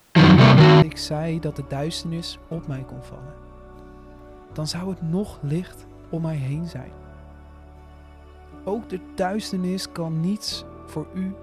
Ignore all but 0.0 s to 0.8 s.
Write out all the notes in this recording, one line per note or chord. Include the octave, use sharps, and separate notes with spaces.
F#2 D#3 F3
C3 G3 A3 A#3
D#3 F#4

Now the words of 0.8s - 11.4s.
ik zei dat de duisternis op mij kon vallen, dan zou het nog licht om mij heen zijn. Ook de duisternis kan niets voor u